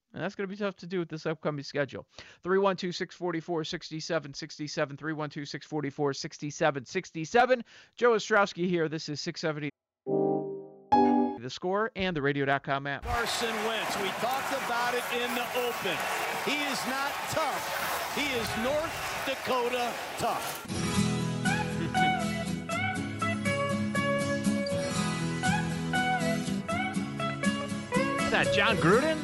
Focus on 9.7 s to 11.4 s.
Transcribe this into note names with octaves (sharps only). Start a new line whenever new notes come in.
D3 G3 C4 D#4 G4
B3 D4 G4 G#5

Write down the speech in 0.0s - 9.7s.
And that's going to be tough to do with this upcoming schedule. 312 644 6767. 312 644 6767. Joe Ostrowski here. This is 670